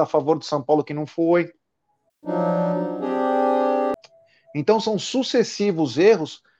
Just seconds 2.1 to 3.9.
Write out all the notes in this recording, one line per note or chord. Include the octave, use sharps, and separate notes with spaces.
F3 F#3 D4 D#4
C4 D4 G4 G#4